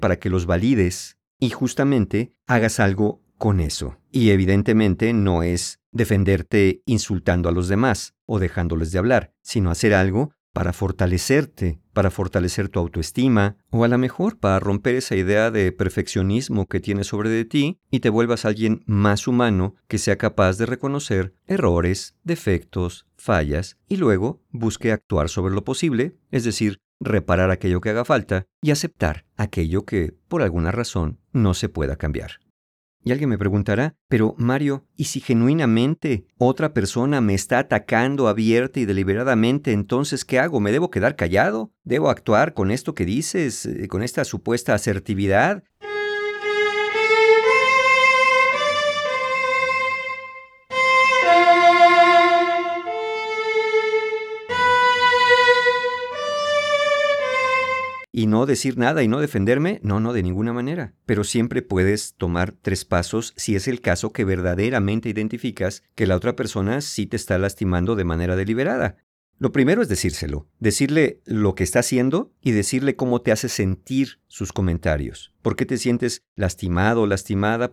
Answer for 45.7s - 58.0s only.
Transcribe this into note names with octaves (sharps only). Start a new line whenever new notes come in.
G#4
G#4
A4
C5
D5
C5
C5
F4
A4
B4
D5
C5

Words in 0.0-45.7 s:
para que los valides y justamente hagas algo con eso. Y evidentemente no es defenderte insultando a los demás o dejándoles de hablar, sino hacer algo para fortalecerte, para fortalecer tu autoestima, o a lo mejor para romper esa idea de perfeccionismo que tienes sobre de ti y te vuelvas alguien más humano que sea capaz de reconocer errores, defectos, fallas y luego busque actuar sobre lo posible, es decir, reparar aquello que haga falta y aceptar aquello que, por alguna razón, no se pueda cambiar. Y alguien me preguntará, pero Mario, ¿y si genuinamente otra persona me está atacando abierta y deliberadamente, entonces qué hago? ¿Me debo quedar callado? ¿Debo actuar con esto que dices, eh, con esta supuesta asertividad